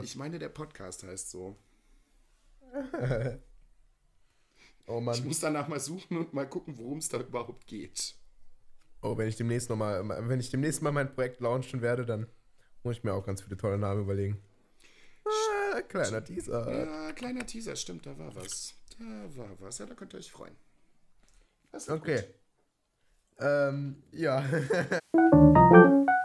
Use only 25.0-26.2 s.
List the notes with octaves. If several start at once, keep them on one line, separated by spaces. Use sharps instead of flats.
E4 F#5
D2 D#3 D4 C#5
C2 F3 D#5 A#5
F3 F#3 A4 G5 D6 G6
C#4
F#5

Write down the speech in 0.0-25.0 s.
Ich meine, der Podcast heißt so. oh Ich Mann. muss danach mal suchen und mal gucken, worum es da überhaupt geht. Oh, wenn ich demnächst noch mal, wenn ich demnächst mal mein Projekt launchen werde, dann muss ich mir auch ganz viele tolle Namen überlegen. Ah, kleiner Teaser. Ja, kleiner Teaser, stimmt, da war was. Da war was. Ja, da könnt ihr euch freuen. Okay. gut. Ähm, ja.